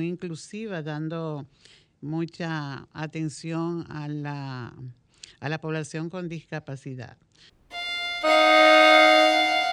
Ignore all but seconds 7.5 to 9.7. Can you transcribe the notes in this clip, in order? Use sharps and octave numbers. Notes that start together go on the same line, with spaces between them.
F5
D#4 F5 F#5